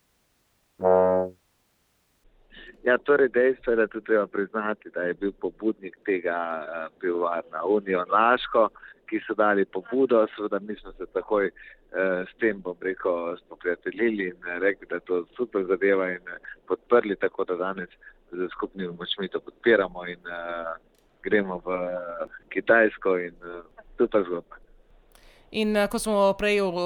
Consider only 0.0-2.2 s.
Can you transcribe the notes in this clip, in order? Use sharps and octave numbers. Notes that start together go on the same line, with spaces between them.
F#2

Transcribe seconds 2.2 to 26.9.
Ja, torej dejstvo je, da tudi treba priznati, da je bil pobudnik tega pivovarna Union Laško, ki so dali pobudo, seveda mi smo se takoj s tem, bom rekel, spoprijateljili in rekli, da je to super zadeva in podprli, tako da danes s skupnimi močmi to podpiramo in gremo v Kitajsko in super zgodba. In ko smo prej